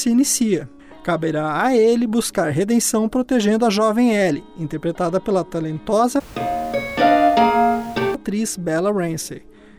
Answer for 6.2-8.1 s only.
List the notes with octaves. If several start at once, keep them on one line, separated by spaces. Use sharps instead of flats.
D#2
C#5
D4 B4 D#5 F5
A#3 G#4
A3 G4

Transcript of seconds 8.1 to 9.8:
atriz Bella Ramsey.